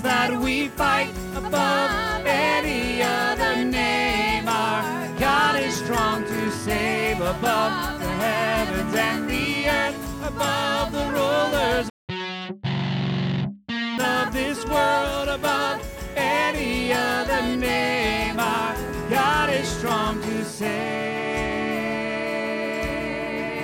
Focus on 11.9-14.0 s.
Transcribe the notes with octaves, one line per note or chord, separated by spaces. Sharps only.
F#3
C#2 F#3
A#3